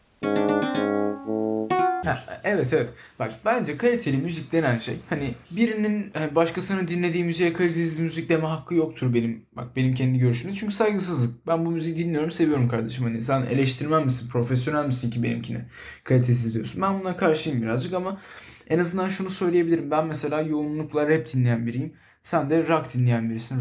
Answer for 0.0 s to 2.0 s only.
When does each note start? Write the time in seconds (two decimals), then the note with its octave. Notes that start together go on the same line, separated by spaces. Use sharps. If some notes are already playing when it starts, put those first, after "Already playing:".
0.23 G#2 C#4
0.36 D4
0.48 D4
0.62 C4
0.75 G#2 C#4
1.27 A2
1.70 F#4
1.79 F4